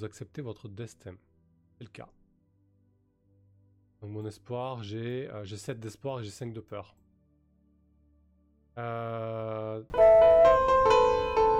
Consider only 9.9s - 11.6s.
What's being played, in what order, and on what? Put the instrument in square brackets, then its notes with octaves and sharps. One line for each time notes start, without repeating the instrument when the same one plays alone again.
[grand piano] B4
[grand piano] A4 [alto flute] E5
[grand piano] B4
C5
C5
A4
B4
A4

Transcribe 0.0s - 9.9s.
acceptez votre destin. C'est le cas. Donc mon espoir, j'ai euh, 7 d'espoir et j'ai 5 de peur. Euh,